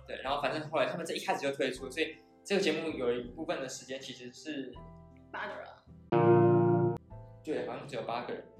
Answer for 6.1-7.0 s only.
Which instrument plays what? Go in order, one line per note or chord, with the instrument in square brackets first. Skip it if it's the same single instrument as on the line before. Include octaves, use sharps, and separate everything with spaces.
[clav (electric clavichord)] A#2 [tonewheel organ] D3 F3 F4